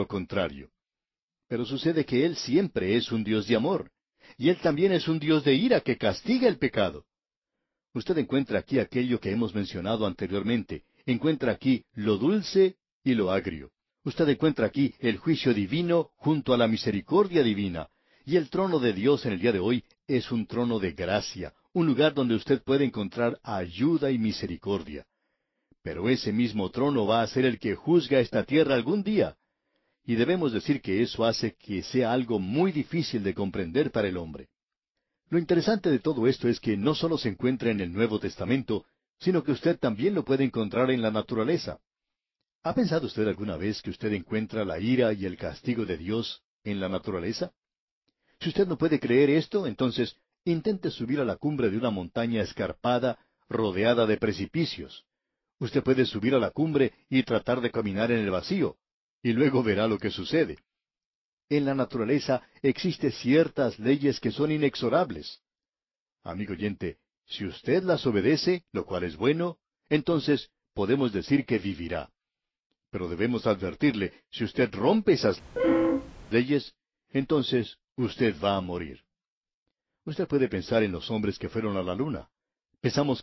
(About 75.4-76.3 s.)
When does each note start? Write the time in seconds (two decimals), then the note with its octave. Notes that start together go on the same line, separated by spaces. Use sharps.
75.56 B4
75.60 C5
75.64 E4
75.68 C#4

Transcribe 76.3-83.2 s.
leyes, entonces usted va a morir. Usted puede pensar en los hombres que fueron a la luna. Pensamos